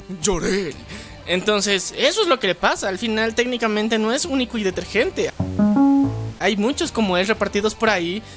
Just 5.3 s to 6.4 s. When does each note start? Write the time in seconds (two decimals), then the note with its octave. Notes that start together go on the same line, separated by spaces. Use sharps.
5.40 F#2
5.59 G#3
5.76 C#4
6.03 A1